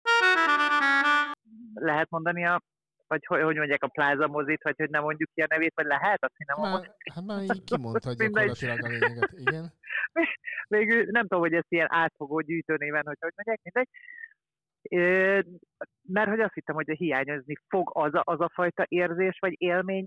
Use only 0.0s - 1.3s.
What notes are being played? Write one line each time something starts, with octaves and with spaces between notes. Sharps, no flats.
A#4
F#4
E4
D4
D4
D4
C#4
D4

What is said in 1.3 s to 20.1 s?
lehet mondani a vagy hogy, hogy mondják, a pláza mozit, vagy hogy nem mondjuk ki a nevét, vagy lehet a cinema Már, hát már így kimondta gyakorlatilag a lényeget, igen. Végül nem tudom, hogy ezt ilyen átfogó gyűjtőnéven, hogy hogy mondják, mindegy. Mert hogy azt hittem, hogy hiányozni fog az a, az a fajta érzés vagy élmény,